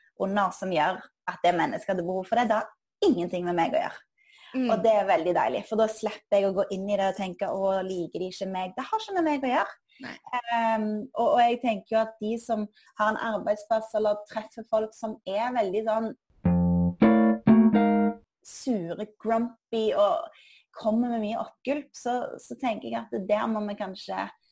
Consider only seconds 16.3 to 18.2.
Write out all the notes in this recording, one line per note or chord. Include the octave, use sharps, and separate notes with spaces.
F2
A3 E4 A#4 C#5 D5 F5
A3 A#3 F#4
G#3 D#4 A#4 F5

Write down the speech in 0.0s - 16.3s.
under som gjør at det mennesket hadde behov for det. Det har ingenting med meg å gjøre. Mm. Og det er veldig deilig, for da slipper jeg å gå inn i det og tenke å, liker de ikke meg? Det har ikke med meg å gjøre. Um, og, og, jeg tenker jo at de som har en arbeidsplass eller treffer folk som er veldig sånn